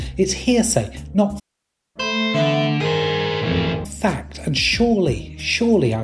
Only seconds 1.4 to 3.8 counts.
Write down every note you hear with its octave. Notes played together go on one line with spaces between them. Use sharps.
A3 C5 B5
D3 E3 B3
G2 D#3 G#4 C5
G#1 F2 A2 E3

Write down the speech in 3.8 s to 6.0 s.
fact, and surely, surely I